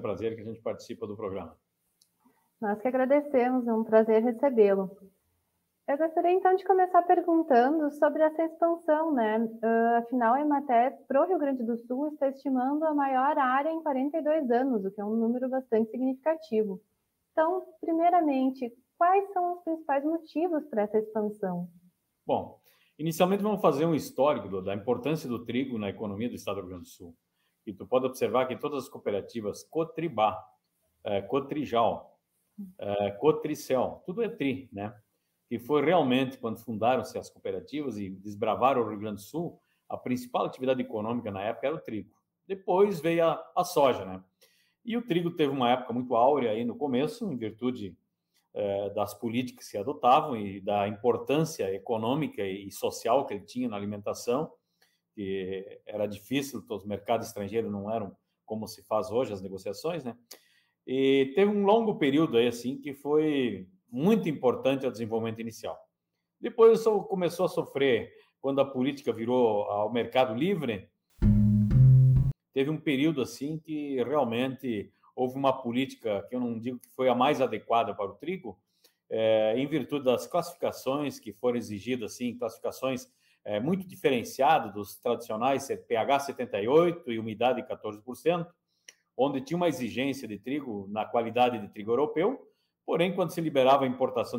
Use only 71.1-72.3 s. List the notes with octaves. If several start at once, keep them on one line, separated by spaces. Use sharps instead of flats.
A2 G#3
C3
C#3